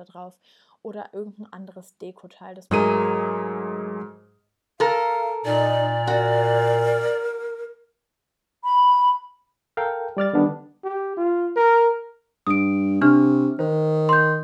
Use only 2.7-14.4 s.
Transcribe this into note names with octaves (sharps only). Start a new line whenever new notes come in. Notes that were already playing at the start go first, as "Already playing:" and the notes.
G#2 F#3 A3 G#4 A#4 D#7
A4 A#4 F5
A#2 D#4 D5
F#4 A#4
B5
A4 A#4 F5 G5
G3 D5 F6 A6
D3 D#3 G3 B3 D4
G4
F4
A#4
G2 D#6 D7
C3 D4 C#6 F6
D#3 C5
C6 G6